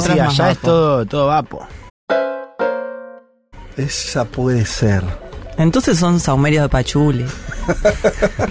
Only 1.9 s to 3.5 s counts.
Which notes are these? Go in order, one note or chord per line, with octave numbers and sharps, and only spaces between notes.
C#4 B4 C5 E5
A#3 C5 C#5